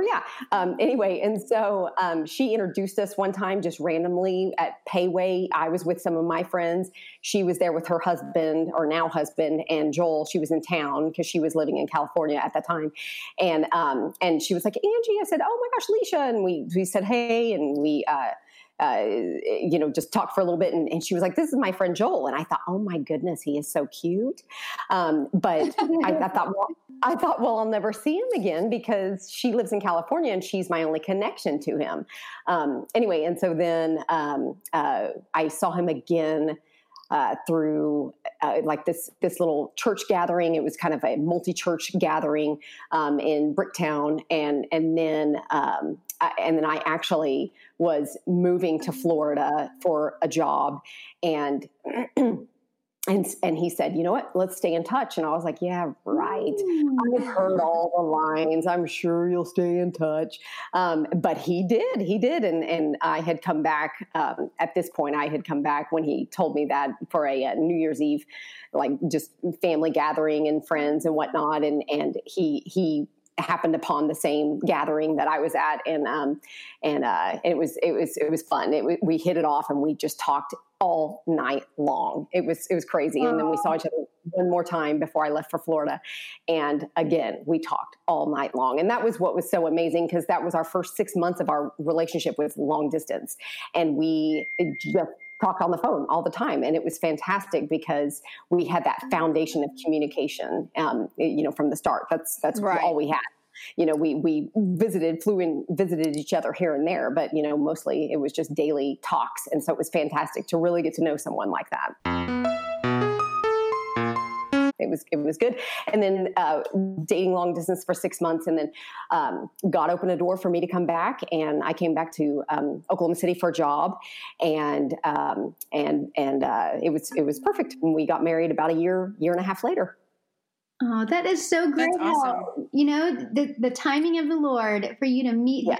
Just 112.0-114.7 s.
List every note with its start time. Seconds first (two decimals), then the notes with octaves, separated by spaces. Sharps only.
112.05 F2
112.28 B3
112.45 E5
112.84 B2
113.01 G#4
113.19 D#6
113.44 A4
113.72 C6
113.96 A#2
114.16 C6
114.53 C#4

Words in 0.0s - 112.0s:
Yeah. Um, anyway and so um, she introduced us one time just randomly at Pei Wei. I was with some of my friends. She was there with her husband or now husband and joel. She was in town because she was living in california at that time. And um, and she was like angi i said oh my gosh leisha. And we we said hey and we uh, uh, you know, just talk for a little bit. And, and, she was like, this is my friend Joel. And I thought, oh my goodness, he is so cute. Um, but I, I, thought, well, I thought, well, I'll never see him again because she lives in California and she's my only connection to him. Um, anyway, and so then um, uh, I saw him again. Uh, through uh, like this this little church gathering. It was kind of a multi church gathering um, in Bricktown, and and then um, and then I actually was moving to Florida for a job, and and and he said, "You know what? Let's stay in touch." And I was like, "Yeah, right. I've heard all the lines. I'm sure you'll stay in touch." Um, but he did. He did, and and I had come back. Um, at this point, I had come back when he told me that for a, a New Year's Eve, like just family gathering and friends and whatnot. And and he he happened upon the same gathering that I was at, and um, and uh, it was it was it was fun. It, we hit it off, and we just talked all night long. It was it was crazy, and then we saw each other one more time before I left for Florida, and again we talked all night long, and that was what was so amazing because that was our first six months of our relationship with long distance, and we just talked on the phone all the time. And it was fantastic because we had that foundation of communication um, you know from the start. That's that's right. all we had you know, we we visited, flew in, visited each other here and there, but you know, mostly it was just daily talks, and so it was fantastic to really get to know someone like that.